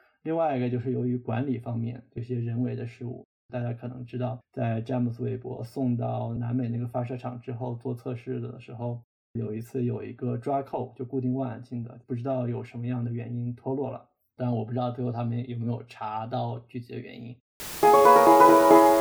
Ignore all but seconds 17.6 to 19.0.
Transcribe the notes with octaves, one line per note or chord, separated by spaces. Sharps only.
A#3 G#4
C#5
A#3 B4
A#4
E4 G#4
B4
E4 A#4
E4 G#4